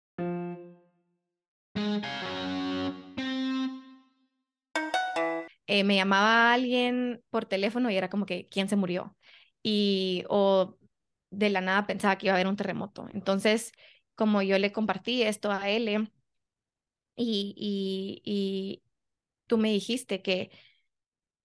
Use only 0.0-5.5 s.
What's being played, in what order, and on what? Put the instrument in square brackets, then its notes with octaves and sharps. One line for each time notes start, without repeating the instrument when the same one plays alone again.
[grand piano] F3
[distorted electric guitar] G#3 G#4
F5 G#5
F#3 C#4
C4
[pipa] D#4
F#5
E3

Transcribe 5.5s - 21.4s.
Eh, me llamaba a alguien por teléfono y era como que, ¿quién se murió? Y, o de la nada pensaba que iba a haber un terremoto. Entonces, como yo le compartí esto a él y, y, tú me dijiste que